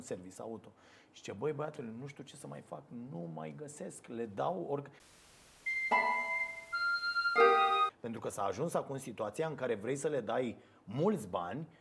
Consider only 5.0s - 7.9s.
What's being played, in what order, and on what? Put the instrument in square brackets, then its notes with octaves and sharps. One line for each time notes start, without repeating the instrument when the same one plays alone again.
[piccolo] C7
[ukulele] E5 A5 B5 [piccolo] C7
[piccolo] F6
[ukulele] G4 A#4 F5 [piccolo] D#6